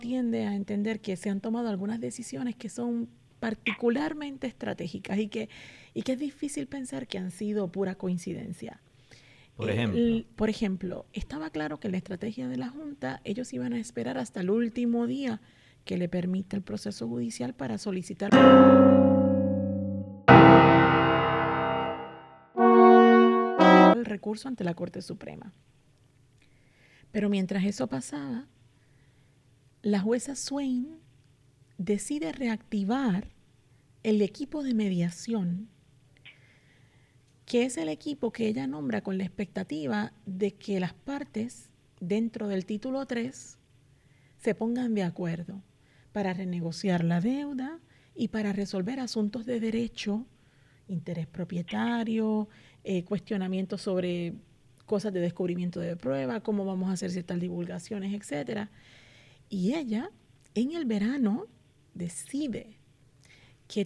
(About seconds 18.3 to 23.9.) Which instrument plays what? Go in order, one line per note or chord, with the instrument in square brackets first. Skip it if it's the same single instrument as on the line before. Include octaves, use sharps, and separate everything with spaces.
[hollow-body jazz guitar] G2 C4 C#4
[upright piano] F#1 C2 C3 E3
[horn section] A#3 F#4
F#3 C4 D#4 E4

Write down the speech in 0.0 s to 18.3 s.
tiende a entender que se han tomado algunas decisiones que son particularmente estratégicas y que, y que es difícil pensar que han sido pura coincidencia. Por ejemplo. por ejemplo, estaba claro que la estrategia de la Junta, ellos iban a esperar hasta el último día que le permita el proceso judicial para solicitar